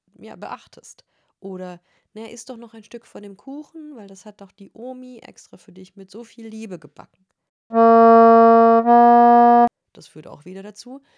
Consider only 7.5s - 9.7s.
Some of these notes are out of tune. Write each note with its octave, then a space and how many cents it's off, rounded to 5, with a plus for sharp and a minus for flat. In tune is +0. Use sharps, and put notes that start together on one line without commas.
A#3 -30
A#3 +40